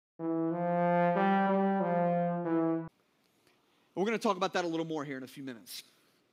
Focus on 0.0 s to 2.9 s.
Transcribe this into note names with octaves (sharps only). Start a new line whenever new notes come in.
E3
F3
G3
G3
F3
E3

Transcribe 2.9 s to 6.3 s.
We're going to talk about that a little more here in a few minutes.